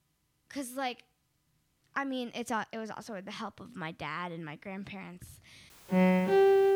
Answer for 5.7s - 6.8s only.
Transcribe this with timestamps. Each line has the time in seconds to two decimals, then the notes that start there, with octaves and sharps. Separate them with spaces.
5.91 F#3
6.30 G4